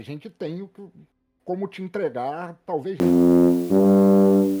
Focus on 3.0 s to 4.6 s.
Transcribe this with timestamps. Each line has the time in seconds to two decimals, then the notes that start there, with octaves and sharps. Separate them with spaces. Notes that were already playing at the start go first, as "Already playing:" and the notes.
Already playing: F2
3.70 G2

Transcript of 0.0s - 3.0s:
gente tem o que- como te entregar, talvez